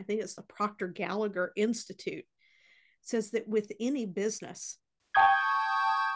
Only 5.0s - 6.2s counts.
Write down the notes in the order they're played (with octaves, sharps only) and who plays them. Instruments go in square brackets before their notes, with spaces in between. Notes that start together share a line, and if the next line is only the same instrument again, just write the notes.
[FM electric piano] G5 A5 C#6 D#6 G6 G#6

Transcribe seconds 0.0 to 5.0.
I think it's the Proctor Gallagher Institute it says that with any business,